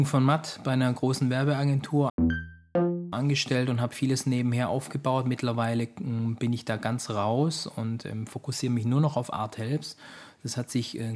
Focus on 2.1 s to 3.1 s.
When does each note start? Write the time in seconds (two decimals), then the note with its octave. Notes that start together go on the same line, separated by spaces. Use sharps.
2.18 E2
2.30 G6
2.75 F3